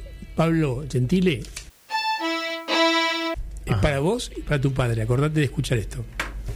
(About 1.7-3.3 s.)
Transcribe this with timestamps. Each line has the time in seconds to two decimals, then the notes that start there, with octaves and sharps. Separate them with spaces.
1.90 A5
2.21 E4
2.69 E4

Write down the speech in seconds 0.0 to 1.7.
Pablo Gentile,